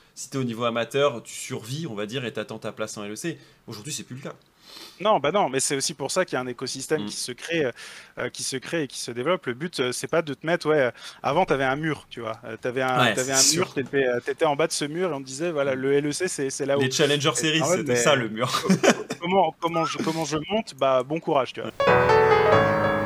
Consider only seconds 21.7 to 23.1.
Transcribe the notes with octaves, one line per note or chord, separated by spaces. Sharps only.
C#5
F#1 E2 B2 B4
A4
G#4
D#5
A1 G#2 D#3 C#5
C#5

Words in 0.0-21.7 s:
si tu es au niveau amateur, tu survis, on va dire, et t'attends ta place en LEC. Aujourd'hui, c'est plus le cas. Non, bah non, mais c'est aussi pour ça qu'il y a un écosystème Mm. qui se crée, euh, qui se crée et qui se développe. Le but, euh, c'est pas de te mettre, ouais. euh, Avant, t'avais un mur, tu vois. T'avais un, Ouais, t'avais un mur, t'étais, t'étais en bas de ce mur et on te disait, voilà, le LEC, c'est, là où. Les Challenger Series, c'était mais- ça le mur. comment, comment, je, comment je monte Bah, bon courage, tu vois.